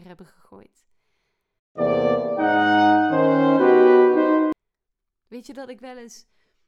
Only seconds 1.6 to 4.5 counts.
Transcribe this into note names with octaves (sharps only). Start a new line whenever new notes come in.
E2 C3 A#3 D5
G#2 D#4 F#5
D#3 C#4 C5
B3 D#4 F#4 G4 B4
D#4 C5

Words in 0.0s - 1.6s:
hebben gegooid.